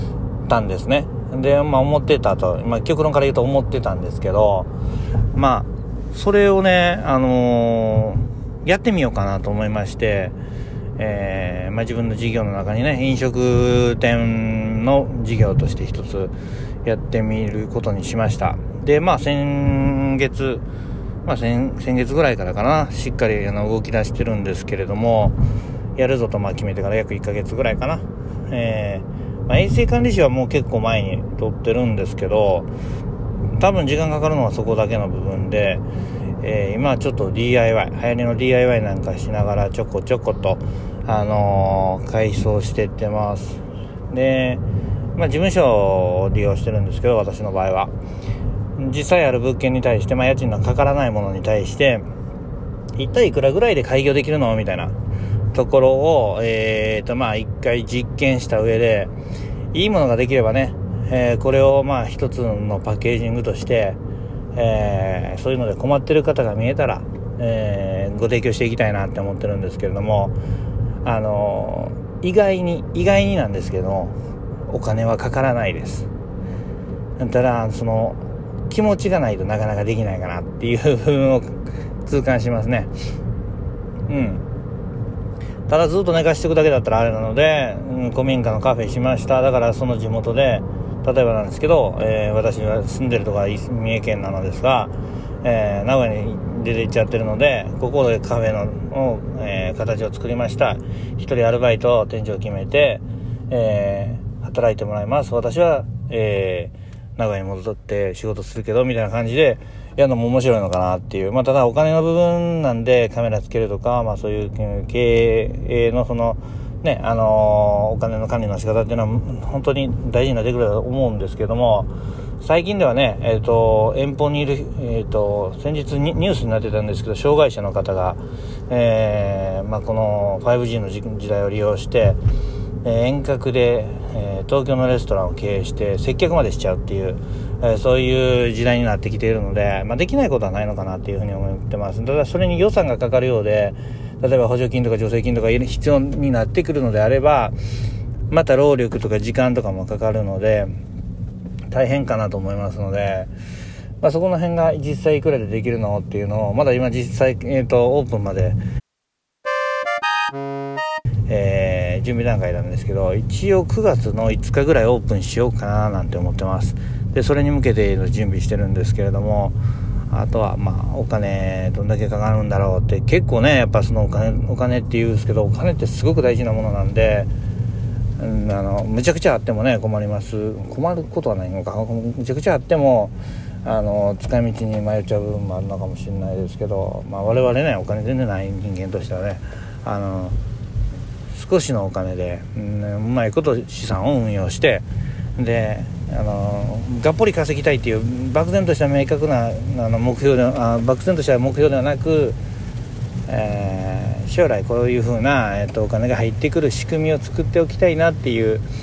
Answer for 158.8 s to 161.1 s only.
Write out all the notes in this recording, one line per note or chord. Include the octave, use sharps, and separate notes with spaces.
C5 D5
D5 F5
G#5 A#5 D#6 G6
C#3
D#5 A#5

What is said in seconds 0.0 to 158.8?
たんですね。でまあ思ってたと、まあ、極論から言うと思ってたんですけどまあそれをねあのー、やってみようかなと思いましてえー、まあ、自分の事業の中にね飲食店の事業として一つやってみることにしました。で、まあ先月、まあ先先月ぐらいからかな、しっかりあの動き出してるんですけれども、やるぞとまあ決めてから約1ヶ月ぐらいかな。えー、まあ、衛生管理士はもう結構前に取ってるんですけど、多分時間かかるのはそこだけの部分で、えー、今ちょっと DIY、流行りの DIY なんかしながらちょこちょこと、あのー、改装してってます。で、まあ、事務所を利用してるんですけど、私の場合は。実際ある物件に対して、まあ、家賃のかからないものに対して、一体いくらぐらいで開業できるのみたいなところを、えーと、まあ、一回実験した上で、いいものができればね、えー、これをまあ一つのパッケージングとして、えー、そういうので困ってる方が見えたら、えー、ご提供していきたいなって思ってるんですけれども、あの意外に、意外になんですけど、お金はかからないです。ただ、その、気持ちがないとなかなかできないかなっていう部分を痛感しますね。うん。ただずっと寝かしておくだけだったらあれなので、うん、古民家のカフェしました。だからその地元で、例えばなんですけど、えー、私が住んでるとこは三重県なのですが、えー、名古屋に出て行っちゃってるので、ここでカフェの、えー、形を作りました。一人アルバイト、店長を決めて、え働いてもらいます。私は、え、名古屋に戻って仕事するけど、みたいな感じで、やるのも面白いのかなっていう。まあ、ただお金の部分なんでカメラつけるとか、まあそういう経営のその、ね、あのー、お金の管理の仕方っていうのは本当に大事になってくると思うんですけども、最近ではね、えっ、ー、と、遠方にいる、えっ、ー、と、先日ニュースになってたんですけど、障害者の方が、えー、まあ、この 5G の時代を利用して、遠隔で、え東京のレストランを経営して接客までしちゃうっていう、えそういう時代になってきているので、まあ、できないことはないのかなっていうふうに思ってます。ただそれに予算がかかるようで、例えば補助金とか助成金とか必要になってくるのであれば、また労力とか時間とかもかかるので、大変かなと思いますので、まあ、そこの辺が実際いくらでできるのっていうのを、まだ今実際、えっ、ー、と、オープンまで、